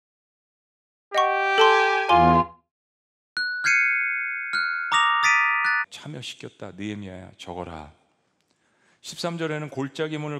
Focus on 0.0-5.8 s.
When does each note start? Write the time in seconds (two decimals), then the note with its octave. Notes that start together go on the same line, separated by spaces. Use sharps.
1.15 G4 D#5 F#5 C#6
1.58 A4 G#5 A5 C6
2.09 E2 F4 G#5 C6 D6
3.37 F#6
3.64 F6 G6 G#6 C7 C#7 D#7
4.53 F6 F#6
4.92 A#5 D6 D#6 A#6 F7
5.23 D#6 A6 B6 D7 D#7
5.65 F#6 A6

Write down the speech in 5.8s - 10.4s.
참여시켰다. 느헤미야야 적어라. 13절에는 골짜기 문을